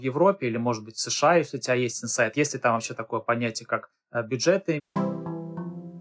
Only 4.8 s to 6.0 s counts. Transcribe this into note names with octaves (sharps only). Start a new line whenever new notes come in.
C3 E3 G3 C4 E4
E3
F3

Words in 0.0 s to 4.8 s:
Европе или, может быть, в США, если у тебя есть инсайт? Есть ли там вообще такое понятие, как э, бюджетные